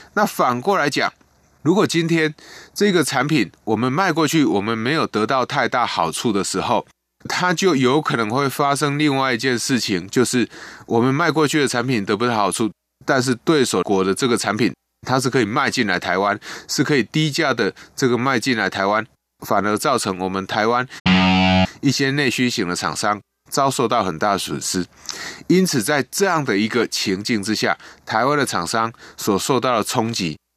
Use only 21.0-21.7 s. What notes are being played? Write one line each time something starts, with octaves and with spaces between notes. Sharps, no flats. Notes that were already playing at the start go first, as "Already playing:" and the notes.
F#2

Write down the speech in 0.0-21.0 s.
那反过来讲，如果今天这个产品我们卖过去，我们没有得到太大好处的时候，它就有可能会发生另外一件事情，就是我们卖过去的产品得不到好处。但是对手国的这个产品，它是可以卖进来台湾，是可以低价的这个卖进来台湾，反而造成我们台湾